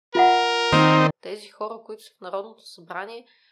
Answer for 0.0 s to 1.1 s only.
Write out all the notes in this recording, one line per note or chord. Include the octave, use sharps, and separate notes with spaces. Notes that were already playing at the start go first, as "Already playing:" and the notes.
F4 A#4 E5 F#5
D#3 A#3 C4 D#4 D5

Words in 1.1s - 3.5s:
Тези хора, които са в Народното събрание,